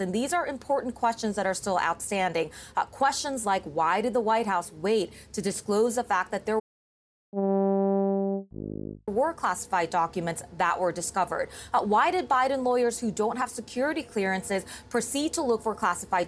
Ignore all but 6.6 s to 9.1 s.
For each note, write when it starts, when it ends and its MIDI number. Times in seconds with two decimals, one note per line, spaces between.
7.35 8.38 55
8.52 8.92 32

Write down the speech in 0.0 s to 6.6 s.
And these are important questions that are still outstanding. Uh, questions like why did the White House wait to disclose the fact that there